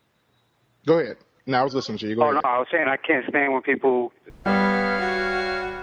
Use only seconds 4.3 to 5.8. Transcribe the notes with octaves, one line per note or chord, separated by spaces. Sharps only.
G3 B3 C#5 F5 F6
F#4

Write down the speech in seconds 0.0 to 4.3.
Go ahead. No, I was listening to you. Go Oh ahead. no, I was saying I can't stand when people,